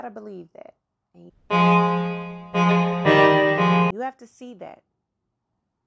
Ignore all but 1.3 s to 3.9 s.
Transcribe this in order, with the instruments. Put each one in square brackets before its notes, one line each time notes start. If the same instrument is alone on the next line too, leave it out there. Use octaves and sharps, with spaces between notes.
[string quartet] F3 G#3
F3 G#3
D#3 G3
F3 G#3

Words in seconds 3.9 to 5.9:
you have to see that.